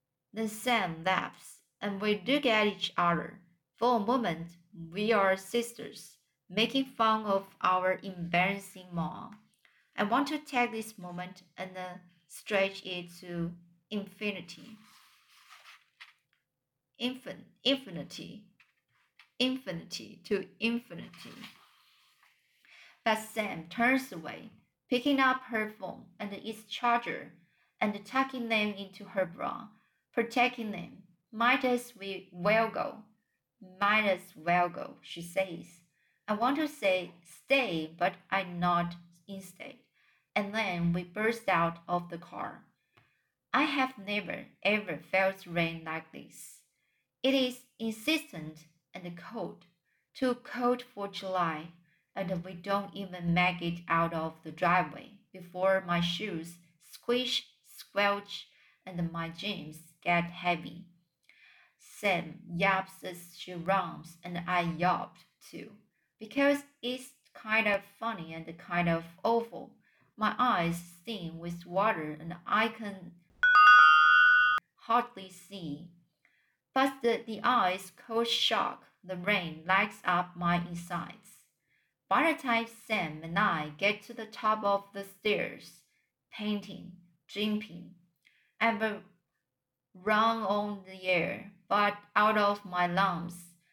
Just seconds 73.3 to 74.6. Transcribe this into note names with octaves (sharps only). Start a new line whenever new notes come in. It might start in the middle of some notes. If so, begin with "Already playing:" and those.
F#6
D#6
F#6
F6